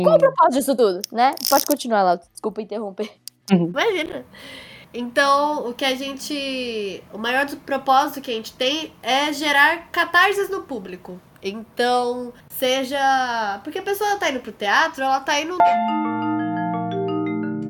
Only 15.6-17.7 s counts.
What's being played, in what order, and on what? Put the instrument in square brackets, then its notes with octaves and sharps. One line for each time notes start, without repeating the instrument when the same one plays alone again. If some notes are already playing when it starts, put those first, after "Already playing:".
Already playing: [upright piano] F5 A5
[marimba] A3
D#4
A#2
D#4
F3
F3
A#2
G4
D#4
A3
D3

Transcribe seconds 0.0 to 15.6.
qual o propósito disso tudo, né? Pode continuar, Lau. Desculpa interromper. Imagina. Então, o que a gente. O maior propósito que a gente tem é gerar catarses no público. Então, seja. Porque a pessoa tá indo pro teatro, ela tá indo.